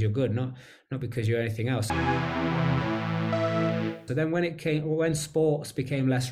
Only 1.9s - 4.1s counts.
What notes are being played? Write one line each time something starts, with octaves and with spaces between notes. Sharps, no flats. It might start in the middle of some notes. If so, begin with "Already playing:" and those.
Already playing: E2 C3 E3 G#5
A2 E3
E5